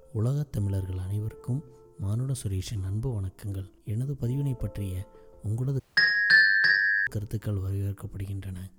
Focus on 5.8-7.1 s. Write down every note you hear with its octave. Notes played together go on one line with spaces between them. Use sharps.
G#6 A#6
G6 A6
G#6 A#6